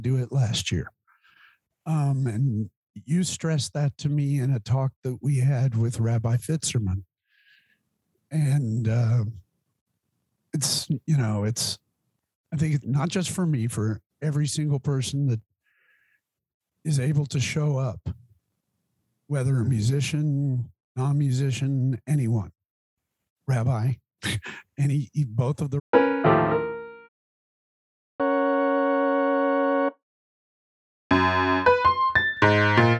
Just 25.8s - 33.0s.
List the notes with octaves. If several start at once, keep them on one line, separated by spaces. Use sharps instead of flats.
C#4 A#4 B4
A1 D#2 F3 A3 G4
A#4
C#4 A#4 C#5 F#5
F#2
B4
C6
A6
G#2
A#2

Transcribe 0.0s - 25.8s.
do it last year. Um, and you stressed that to me in a talk that we had with Rabbi Fitzerman. And uh, it's, you know, it's, I think not just for me, for every single person that is able to show up, whether a musician, non-musician, anyone, rabbi, any both of the